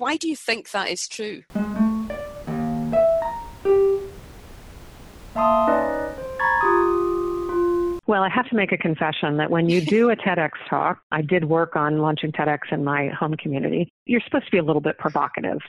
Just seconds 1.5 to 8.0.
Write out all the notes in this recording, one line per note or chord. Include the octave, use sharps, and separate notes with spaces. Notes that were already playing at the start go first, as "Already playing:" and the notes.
G#3
A3
D5
D#2
E5
A#5
G4
A#3 E5 A5 C6 D#6
C#4 D#4 B4 D5 D#5
C5
A#5 B5 C#6 G#6 A6
F4 G4 D#6
F4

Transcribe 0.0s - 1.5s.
Why do you think that is true?